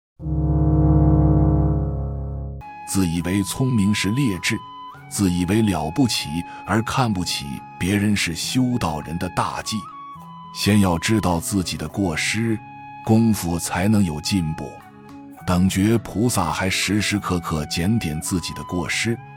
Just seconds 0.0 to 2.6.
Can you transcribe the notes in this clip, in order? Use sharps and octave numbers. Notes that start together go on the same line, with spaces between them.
C#2 G#2 D#3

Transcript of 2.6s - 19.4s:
自以为聪明是劣质，自以为了不起而看不起别人是修道人的大忌。先要知道自己的过失，功夫才能有进步。等觉菩萨还时时刻刻检点自己的过失，